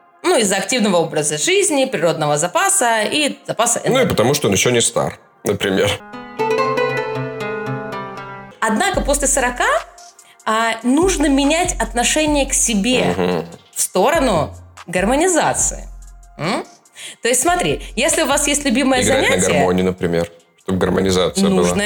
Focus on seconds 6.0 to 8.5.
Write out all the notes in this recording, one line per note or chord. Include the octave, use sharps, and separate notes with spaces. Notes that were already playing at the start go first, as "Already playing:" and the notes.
Already playing: G#3
B3
B3 A4
B4
C5
C3
B4
C3
A4
C3
G#3
C3
G3
G3